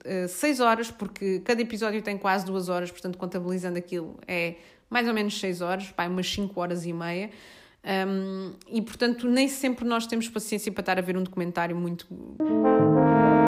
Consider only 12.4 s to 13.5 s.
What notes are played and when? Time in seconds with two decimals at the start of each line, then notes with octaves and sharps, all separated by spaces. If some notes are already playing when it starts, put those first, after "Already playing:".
Already playing: D#4
12.49 A3
12.63 C4 A4
12.79 D#3
12.95 A#3 C4
13.10 A3
13.25 D#4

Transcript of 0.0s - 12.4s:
seis horas, porque cada episódio tem quase duas horas, portanto, contabilizando aquilo, é mais ou menos 6 horas, vai umas 5 horas e meia. Um, e portanto, nem sempre nós temos paciência para estar a ver um documentário muito.